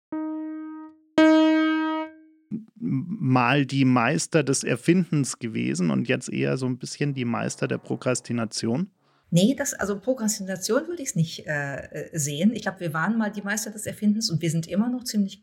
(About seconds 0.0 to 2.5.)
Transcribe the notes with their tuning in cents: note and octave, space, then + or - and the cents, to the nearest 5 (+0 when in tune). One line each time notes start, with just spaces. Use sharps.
D#4 +5
D#4 +20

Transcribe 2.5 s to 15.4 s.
mal die Meister des Erfindens gewesen und jetzt eher so ein bisschen die Meister der Prokrastination? Nee, das, also Prokrastination würde ich es nicht äh, sehen. Ich glaube, wir waren mal die Meister des Erfindens und wir sind immer noch ziemlich